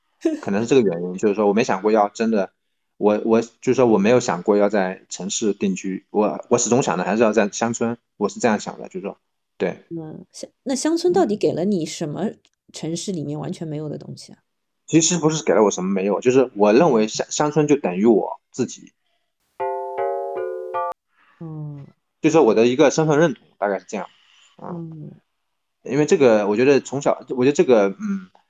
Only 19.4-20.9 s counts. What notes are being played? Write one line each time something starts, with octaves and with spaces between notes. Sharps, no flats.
G4 C5 F5 A5
G4 A#4 C#5 F5 G#5
F#4 A4 C5
C5 F5 A5 D6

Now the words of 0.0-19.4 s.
可能是这个原因。就是说我没想过要真的，我我就是说我没有想过要在城市定居，我我始终想的还是要在乡村，我是这样想的，就是说。对，嗯，乡那乡村到底给了你什么城市里面完全没有的东西啊？其实不是给了我什么没有，就是我认为乡乡村就等于我自己，